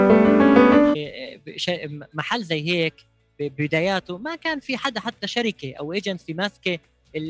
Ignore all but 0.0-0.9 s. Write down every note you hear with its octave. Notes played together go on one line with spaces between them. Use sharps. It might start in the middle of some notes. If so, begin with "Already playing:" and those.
Already playing: G3 B3
A3
D4
C#4
B3
D4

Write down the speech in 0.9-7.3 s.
آه، محل زي هيك ببداياته ما كان في حدا حتى شركة أو ايجنسي ماسكة